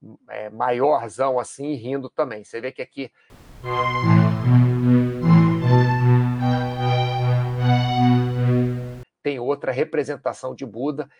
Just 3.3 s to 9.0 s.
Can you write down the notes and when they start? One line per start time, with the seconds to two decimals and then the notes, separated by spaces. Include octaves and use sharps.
3.62 B2 C6
4.01 A2 E3
4.41 B2
4.80 B2
5.20 A2 E3 C6
5.59 B2 A5
5.98 B2
6.38 B2 G5
6.77 B2 G5
7.17 B2
7.56 B2 F#5
7.96 B2
8.35 B2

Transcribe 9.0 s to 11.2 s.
tem outra representação de Buda.